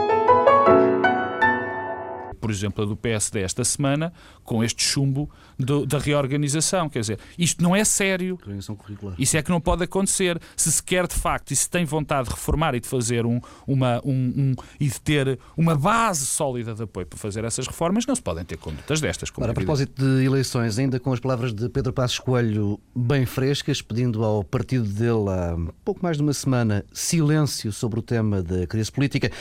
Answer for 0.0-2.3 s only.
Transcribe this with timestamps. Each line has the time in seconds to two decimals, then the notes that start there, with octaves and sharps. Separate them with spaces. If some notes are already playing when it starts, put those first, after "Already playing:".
Already playing: G#4 G#5
0.09 A4 A5
0.28 B4 B5
0.47 C#5 C#6
0.66 B2 F#3 A3 C#4 E5 E6
1.04 F#5 F#6
1.42 A5 A6